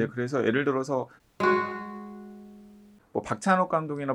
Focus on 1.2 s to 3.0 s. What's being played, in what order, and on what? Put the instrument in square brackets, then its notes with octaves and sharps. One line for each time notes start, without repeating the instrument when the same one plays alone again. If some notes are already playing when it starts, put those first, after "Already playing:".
[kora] G#3 F#4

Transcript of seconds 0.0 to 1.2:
네, 그래서 예를 들어서